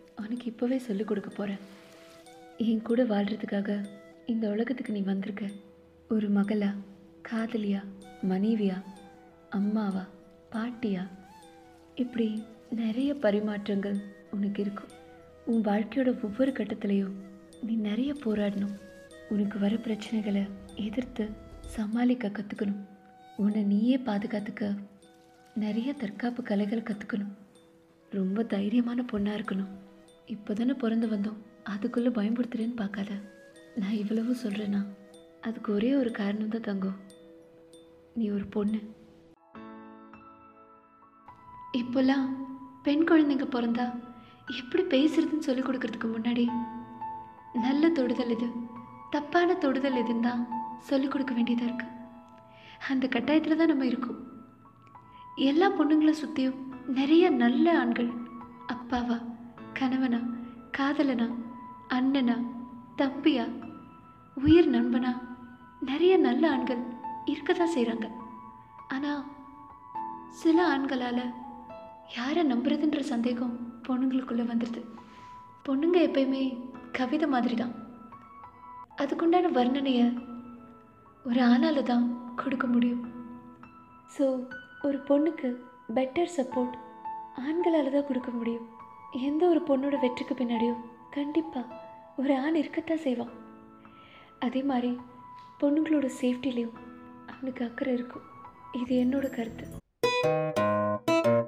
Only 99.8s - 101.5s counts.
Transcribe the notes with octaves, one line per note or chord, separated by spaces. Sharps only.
B4
D#3
G#2
E4
A#2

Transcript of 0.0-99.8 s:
உனக்கு இப்போவே சொல்லிக் கொடுக்க போகிறேன் என் கூட வாழ்கிறதுக்காக இந்த உலகத்துக்கு நீ வந்திருக்க. ஒரு மகளா காதலியா மனைவியா அம்மாவா பாட்டியா? இப்படி நிறைய பரிமாற்றங்கள் உனக்கு இருக்கும். உன் வாழ்க்கையோட ஒவ்வொரு கட்டத்துலேயும் நீ நிறைய போராடணும். உனக்கு வர பிரச்சனைகளை எதிர்த்து சமாளிக்க கற்றுக்கணும் உன்னை நீயே பாதுகாத்துக்க நிறைய தற்காப்பு கலைகள் கற்றுக்கணும் ரொம்ப தைரியமான பொண்ணாக இருக்கணும். இப்போ தானே பிறந்து வந்தோம். அதுக்குள்ளே பயன்படுத்துறேன்னு பார்க்காத. நான் இவ்வளவு சொல்கிறேன்னா அதுக்கு ஒரே ஒரு காரணம் தான் தங்கும். நீ ஒரு பொண்ணு. இப்போல்லாம் பெண் குழந்தைங்க பிறந்தா எப்படி பேசுறதுன்னு சொல்லி கொடுக்கறதுக்கு முன்னாடி நல்ல தொடுதல் இது. தப்பான தொடுதல் எதுன்னு சொல்லிக் கொடுக்க வேண்டியதாக இருக்கு. அந்த கட்டாயத்தில் தான் நம்ம இருக்கோம். எல்லா பொண்ணுங்களை சுற்றியும் நிறைய நல்ல ஆண்கள் அப்பாவா கணவனா காதலனா அண்ணனா தம்பியா உயிர் நண்பனா நிறைய நல்ல ஆண்கள் இருக்க தான் செய்கிறாங்க ஆனால் சில ஆண்களால் யாரை நம்புறதுன்ற சந்தேகம் பொண்ணுங்களுக்குள்ளே வந்துடுது பொண்ணுங்க எப்பயுமே கவிதை மாதிரி தான் அதுக்குண்டான வர்ணனையை ஒரு ஆணால் தான் கொடுக்க முடியும். ஸோ ஒரு பொண்ணுக்கு பெட்டர் சப்போர்ட் ஆண்களால் தான் கொடுக்க முடியும். எந்த ஒரு பொண்ணோட வெற்றிக்கு பின்னாடியும் கண்டிப்பாக ஒரு ஆண் இருக்கத்தான் செய்வான். அதே மாதிரி பொண்ணுங்களோட சேஃப்டிலையும் அவனுக்கு அக்கறை இருக்கும். இது என்னோட கருத்து.